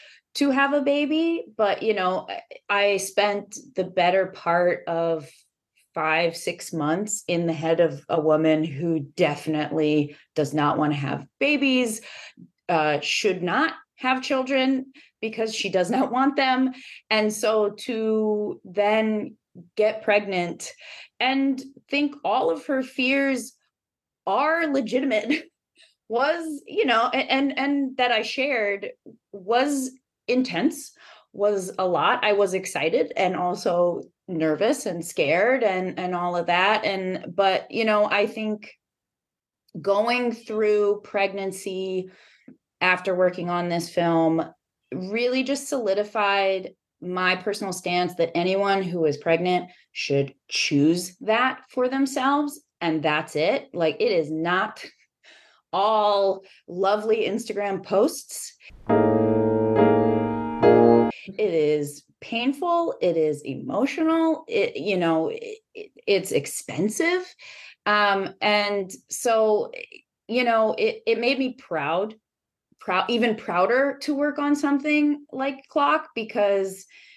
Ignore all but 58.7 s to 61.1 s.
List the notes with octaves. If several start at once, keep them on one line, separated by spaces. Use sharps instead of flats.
A2 A#3 D#4 G#4
A#3 D#4 G#4
A#2 A#3 D#4 G#4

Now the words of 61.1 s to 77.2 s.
It is painful. It is emotional. It you know it, it's expensive. Um and so you know it it made me proud proud even prouder to work on something like clock because